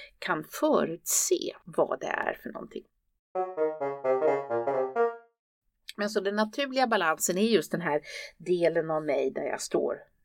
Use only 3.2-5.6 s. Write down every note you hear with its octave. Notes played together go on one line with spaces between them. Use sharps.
F#3
D#3
C#3
C3
D#3
C#3
A#2
C#3
C3
A#3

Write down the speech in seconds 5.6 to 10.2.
Men så den naturliga balansen är just den här delen av mig där jag står